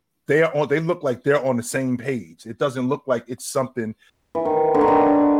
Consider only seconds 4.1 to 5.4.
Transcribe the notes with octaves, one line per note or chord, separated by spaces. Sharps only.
E3
D#3
D3
D#3
D3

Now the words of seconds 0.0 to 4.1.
they are on they look like they're on the same page. It doesn't look like it's something